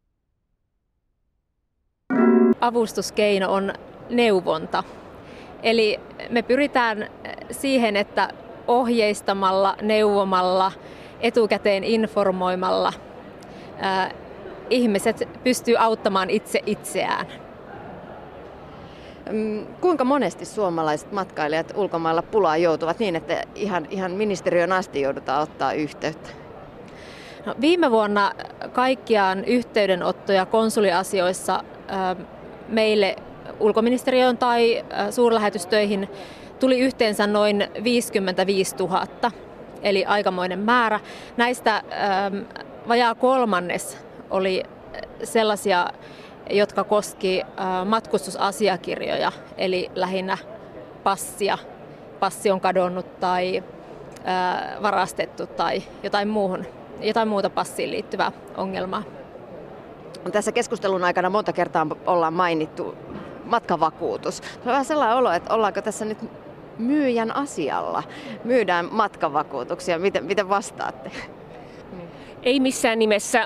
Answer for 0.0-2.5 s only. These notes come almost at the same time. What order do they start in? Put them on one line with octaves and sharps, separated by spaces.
C4 A3 A#3 G4 F#4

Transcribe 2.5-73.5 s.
avustuskeino on neuvonta. Eli me pyritään siihen, että ohjeistamalla, neuvomalla, etukäteen informoimalla ihmiset pystyy auttamaan itse itseään. Mm, kuinka monesti suomalaiset matkailijat ulkomailla pulaa joutuvat niin, että ihan, ihan ministeriön asti joudutaan ottaa yhteyttä? No, viime vuonna kaikkiaan yhteydenottoja konsuliasioissa meille ulkoministeriöön tai suurlähetystöihin tuli yhteensä noin 55 000, eli aikamoinen määrä. Näistä vajaa kolmannes oli sellaisia, jotka koski matkustusasiakirjoja, eli lähinnä passia. Passi on kadonnut tai varastettu tai jotain, muuhun, jotain muuta passiin liittyvää ongelmaa. Tässä keskustelun aikana monta kertaa ollaan mainittu matkavakuutus. Se on vähän sellainen olo, että ollaanko tässä nyt myyjän asialla. Myydään matkavakuutuksia. Miten, miten vastaatte? Ei missään nimessä.